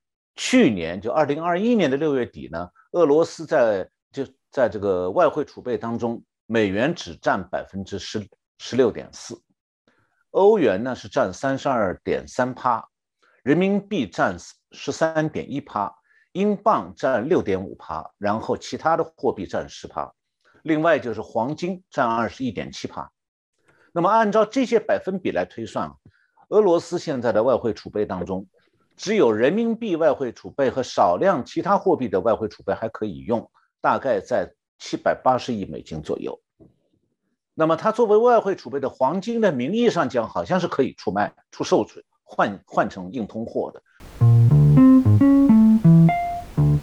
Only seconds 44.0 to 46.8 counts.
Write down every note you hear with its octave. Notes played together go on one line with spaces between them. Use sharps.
A#2
D2
C4
G#2
C#4
A3
E3
F5
D2